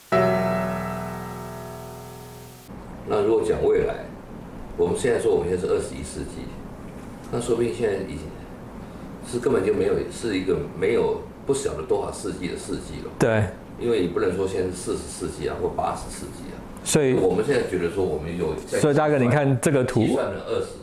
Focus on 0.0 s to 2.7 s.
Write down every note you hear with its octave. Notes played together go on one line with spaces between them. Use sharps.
E1 F#3 E5